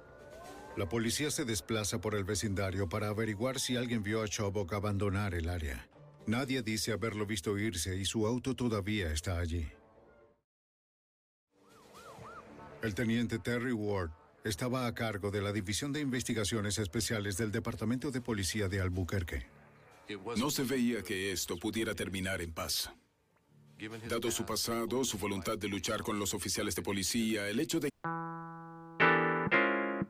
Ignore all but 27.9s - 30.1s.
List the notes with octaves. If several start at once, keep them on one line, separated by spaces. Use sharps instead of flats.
E3
E3 B3 D4 G4 A4 A#4
G#3 C#4 E4 F4 A#4 C5